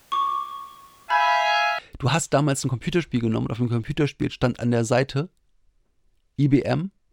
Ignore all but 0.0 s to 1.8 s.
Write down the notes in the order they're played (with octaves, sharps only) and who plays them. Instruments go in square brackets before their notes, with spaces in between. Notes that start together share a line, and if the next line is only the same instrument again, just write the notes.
[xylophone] C#6 D6
[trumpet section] E5 F5 G#5 [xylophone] B5 G6